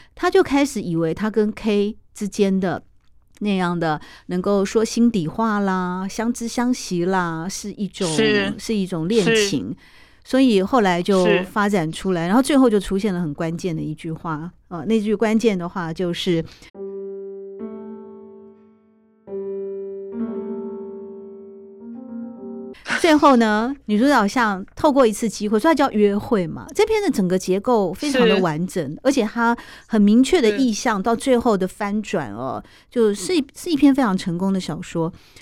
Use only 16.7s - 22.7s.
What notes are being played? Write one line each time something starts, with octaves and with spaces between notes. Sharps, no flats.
G3
A3
G3
A#3
A3
G3
A3
A#3
C4
A#3
C4
G3 A#3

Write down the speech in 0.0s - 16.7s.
她就开始以为她跟 K 之间的 那样的能够说心底话啦、相知相惜啦，是一种是，是一种恋情。所以后来就发展出来，然后最后就出现了很关键的一句话啊，那句关键的话就是